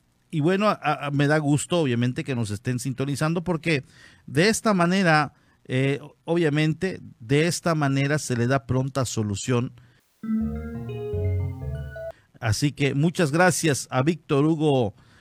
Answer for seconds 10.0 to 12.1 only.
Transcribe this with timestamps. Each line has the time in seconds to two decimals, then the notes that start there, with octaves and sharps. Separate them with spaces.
10.23 A3
10.41 D#2
10.55 A#3
10.75 A#2
10.89 G#4
11.13 F#2
11.24 C7
11.40 C3
11.62 D2
11.75 F#6
11.96 E5